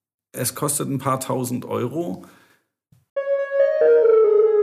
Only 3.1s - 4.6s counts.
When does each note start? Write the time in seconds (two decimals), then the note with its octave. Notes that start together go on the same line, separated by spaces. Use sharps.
3.16 C#5
3.39 C#5
3.60 D#5
3.81 A#4
4.02 A4
4.24 G#4
4.45 G#4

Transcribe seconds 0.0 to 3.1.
Es kostet ein paar tausend Euro.